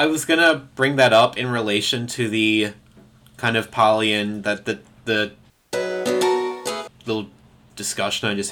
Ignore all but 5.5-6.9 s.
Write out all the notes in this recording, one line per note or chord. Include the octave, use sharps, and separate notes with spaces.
G#2 F#3 B4
D3 F#3 B3
F#4 A#4 A5
A3 G#4 B4